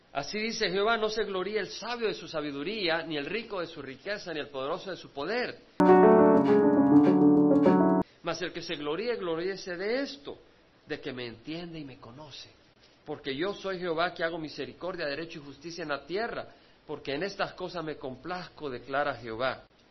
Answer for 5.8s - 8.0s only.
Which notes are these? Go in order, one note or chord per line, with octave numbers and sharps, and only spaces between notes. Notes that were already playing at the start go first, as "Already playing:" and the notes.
Already playing: F#3 D4
F#4
A3
D4
C#3
G#3
D4
C#3
D3
F#3
D3
D3
C#4
F#3
E4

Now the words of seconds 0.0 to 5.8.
Así dice Jehová, no se gloríe el sabio de su sabiduría, ni el rico de su riqueza, ni el poderoso de su poder,